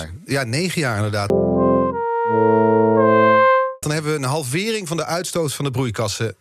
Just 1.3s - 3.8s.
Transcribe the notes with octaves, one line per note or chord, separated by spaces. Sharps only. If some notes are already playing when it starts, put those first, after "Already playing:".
Already playing: F2 C3 G3
C5
A#4
A2 A3
C5